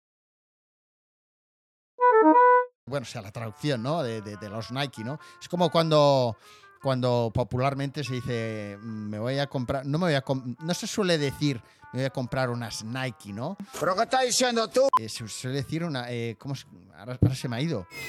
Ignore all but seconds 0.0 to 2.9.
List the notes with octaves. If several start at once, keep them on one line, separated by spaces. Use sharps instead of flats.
B4
A4
D#4
B4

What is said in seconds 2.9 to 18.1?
Bueno, o sea, la traducción, ¿no? De, de, de los Nike, ¿no? Es como cuando. Cuando popularmente se dice, me voy a comprar, no me voy a, no se suele decir, me voy a comprar unas Nike, ¿no? ¿Pero qué estás diciendo tú? Eh, se suele decir una, eh, ¿cómo se, ahora, ahora, se me ha ido?